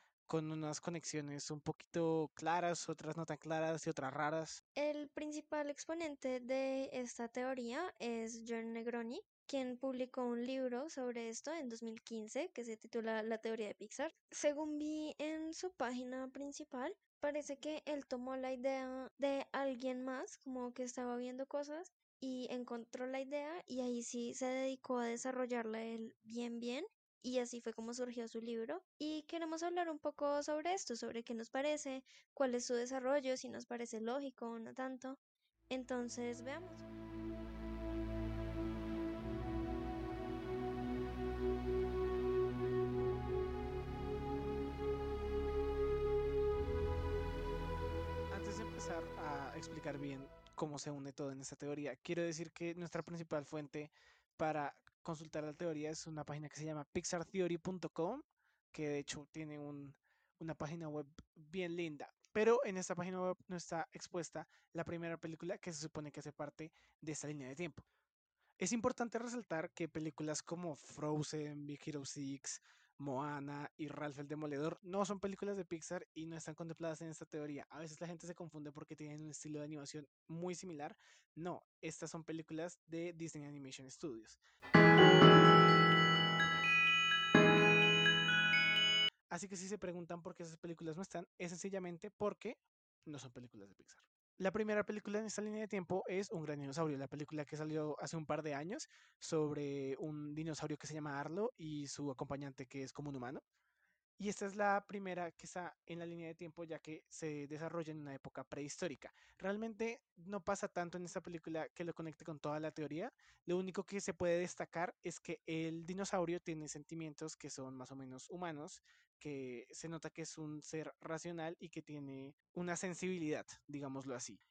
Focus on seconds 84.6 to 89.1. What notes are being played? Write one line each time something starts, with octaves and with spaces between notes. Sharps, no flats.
E3 G#3 B6
D#3 F#3 F#7
E3 G#3 E6
E6
B6
F#7
E6
G#6
D#7
F#7
G#6
E3 G#3 G#6
D#7
F#7
G#6
F#6
C#7
F#7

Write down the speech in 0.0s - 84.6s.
con unas conexiones un poquito claras, otras no tan claras y otras raras. El principal exponente de esta teoría es John Negroni, quien publicó un libro sobre esto en 2015 que se titula La teoría de Pixar. Según vi en su página principal, parece que él tomó la idea de alguien más, como que estaba viendo cosas y encontró la idea y ahí sí se dedicó a desarrollarla él bien bien y así fue como surgió su libro. Y queremos hablar un poco sobre esto, sobre qué nos parece, cuál es su desarrollo, si nos parece lógico o no tanto. Entonces, veamos. Antes de empezar a explicar bien cómo se une todo en esta teoría, quiero decir que nuestra principal fuente para consultar la teoría es una página que se llama pixartheory.com, que de hecho tiene una página web bien linda. Pero en esta página web no está expuesta la primera película que se supone que hace parte de esta línea de tiempo. Es importante resaltar que películas como Frozen, Big Hero 6, Moana y Ralph el Demoledor no son películas de Pixar y no están contempladas en esta teoría. A veces la gente se confunde porque tienen un estilo de animación muy similar. No, estas son películas de Disney Animation Studios.